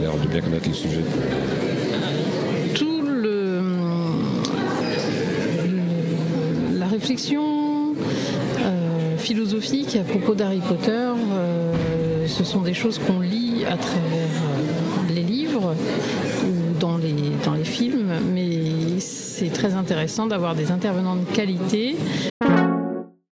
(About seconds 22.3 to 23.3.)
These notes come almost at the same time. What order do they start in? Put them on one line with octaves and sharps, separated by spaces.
A#3 C#4 F3 A3 F#4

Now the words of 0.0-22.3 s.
l'air de bien connaître le sujet? Réflexion euh, philosophique à propos d'Harry Potter. Euh, ce sont des choses qu'on lit à travers euh, les livres dans les, dans les films, mais c'est très intéressant d'avoir des intervenants de qualité